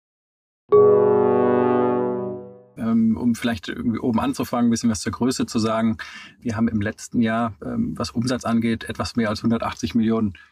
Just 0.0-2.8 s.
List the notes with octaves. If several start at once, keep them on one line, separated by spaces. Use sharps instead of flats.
G2 B2 G#4